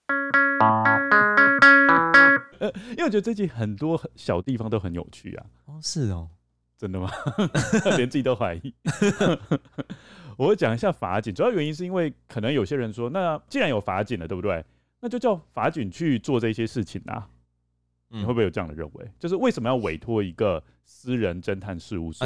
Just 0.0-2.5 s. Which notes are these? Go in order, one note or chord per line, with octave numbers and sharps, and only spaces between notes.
C#4
C#4
A2
C#4
G#3
C#4
C#4
E3
C#4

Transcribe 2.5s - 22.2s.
因为我觉得这集很多小地方都很有趣啊。哦，是哦，真的吗？连自己都怀疑。我会讲一下法警，主要原因是因为可能有些人说，那既然有法警了，对不对？那就叫法警去做这些事情啊。你会不会有这样的认为？嗯、就是为什么要委托一个私人侦探事务所？